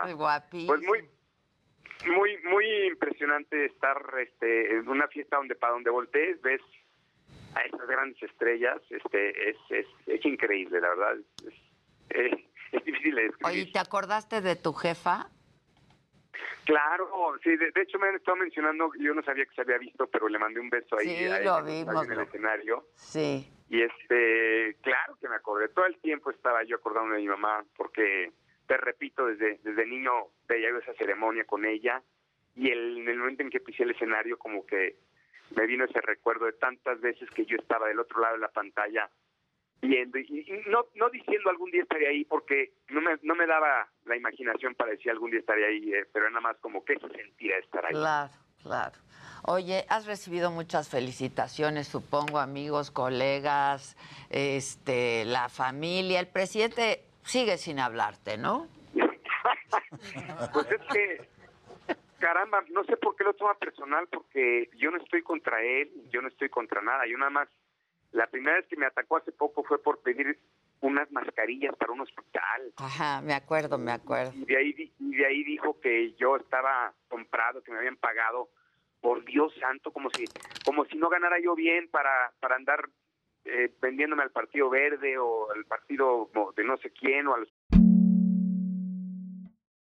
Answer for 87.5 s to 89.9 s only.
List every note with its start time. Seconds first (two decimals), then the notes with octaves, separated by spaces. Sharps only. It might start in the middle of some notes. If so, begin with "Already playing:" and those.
87.73 F#3 A3